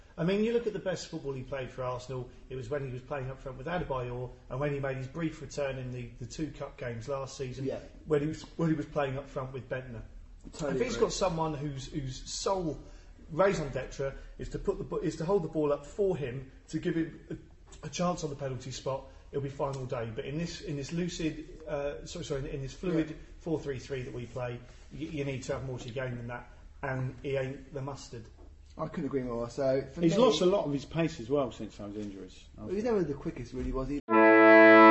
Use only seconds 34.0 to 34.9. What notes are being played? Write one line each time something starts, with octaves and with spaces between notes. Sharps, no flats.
A2 A3 E4